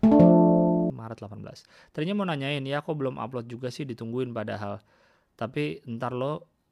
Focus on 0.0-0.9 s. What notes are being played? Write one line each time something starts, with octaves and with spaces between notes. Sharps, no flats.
A3
D4
F3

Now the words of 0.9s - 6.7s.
Maret 18 tadinya mau nanyain ya kok belum upload juga sih ditungguin padahal. Tapi ntar lo